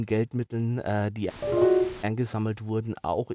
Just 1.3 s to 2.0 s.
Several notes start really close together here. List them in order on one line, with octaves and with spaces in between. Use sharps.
D5 G#4 F4 D#5 F#4